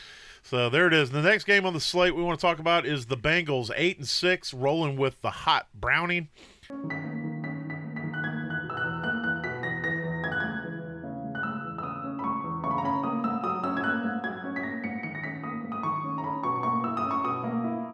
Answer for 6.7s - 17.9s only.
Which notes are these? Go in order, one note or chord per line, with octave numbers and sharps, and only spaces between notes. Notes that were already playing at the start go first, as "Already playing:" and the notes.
Already playing: C#4
D#3
B6
A#3
D#3
C#4 B6
D#3
B6
A#3
B6
D#3
F#6
A#3 G#6
E2
F#6
B2
E6
F#6
E2
A#3 F#6
E2 F#6
B2 B6
E2 A#6
E3 A#6
E2
C#3 G#6
F#6
G#3 G#6
E3
E2
C#3
G#3
F#6
G#3 E6
E2
E6
C#3 D#6
C#4
B5
G#3 C#6
E2
C#3 C#6
B5
A#5
C#4 B5
A#3 D#6
G#2 E6
F#3 D#6
C#4 E6
G#6
A#3 F#6
G#2
F#3 G#6
C#4
B6
A#3 A#6
G#2 C#7
D#3 C#7
A#6
C#4 B6
A#3 D#6
G#2
D#6
D#3 C#6
C#4
A#5
C#4 B5
B2 C#6
A#3 C#6
E4 E6
D#6
C#4
C#6
B2 D#6
A#3
E4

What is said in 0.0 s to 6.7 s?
So there it is. The next game on the slate we want to talk about is the Bengals, eight and six, rolling with the hot Browning,